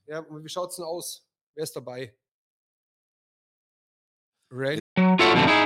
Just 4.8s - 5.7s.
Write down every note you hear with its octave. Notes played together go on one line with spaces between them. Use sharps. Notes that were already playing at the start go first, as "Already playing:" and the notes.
F#3
F4 F#4 A4 C#5 E5 F#5
F2 G#2 B2 D3 A3 C4
D#4 E4 G#4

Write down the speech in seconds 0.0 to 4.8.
Ja, und wie schaut's denn aus? Wer ist dabei? Ready?